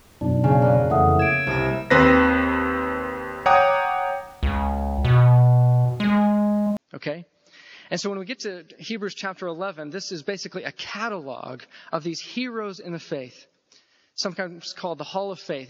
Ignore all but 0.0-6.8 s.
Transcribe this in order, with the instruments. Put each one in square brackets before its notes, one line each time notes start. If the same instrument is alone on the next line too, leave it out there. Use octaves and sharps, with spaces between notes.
[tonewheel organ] F#2 B2 D4 [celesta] D#4
[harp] C#3 [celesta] D5 G#5
[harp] A#3 B3
[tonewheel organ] F2 E3 A3 [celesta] E5 F#5 D#6
[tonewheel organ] E6 [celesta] G#6 D7
[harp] C2 D#6 A#6
[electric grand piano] D#2 C4 B4 C5 A#6
C#5 F#5 G5 A#5 D6 D#6
[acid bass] C#2
B2
G#3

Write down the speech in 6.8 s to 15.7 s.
Okay? And so when we get to Hebrews chapter 11, this is basically a catalog of these heroes in the faith. Sometimes called the Hall of Faith.